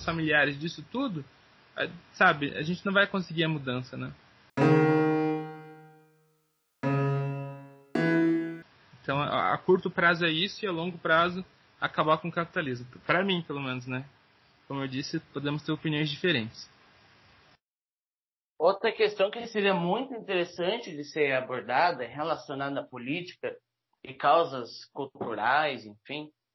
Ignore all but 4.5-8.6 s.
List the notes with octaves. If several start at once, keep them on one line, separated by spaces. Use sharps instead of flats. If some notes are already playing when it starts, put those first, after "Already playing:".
C#3
D#3
C#3
E3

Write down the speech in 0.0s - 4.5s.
familiares disso tudo, é, sabe, a gente não vai conseguir a mudança, né?